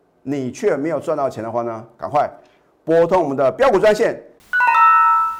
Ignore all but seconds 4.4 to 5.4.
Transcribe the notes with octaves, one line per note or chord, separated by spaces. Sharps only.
F#6
B5
A#5
E6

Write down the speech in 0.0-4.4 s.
你却没有赚到钱的话呢，赶快拨通我们的标股专线